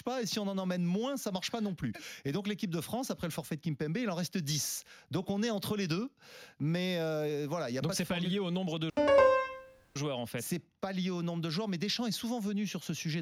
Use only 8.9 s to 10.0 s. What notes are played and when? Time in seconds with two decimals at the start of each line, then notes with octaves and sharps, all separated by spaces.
8.97 D4
9.08 C#5
9.18 C5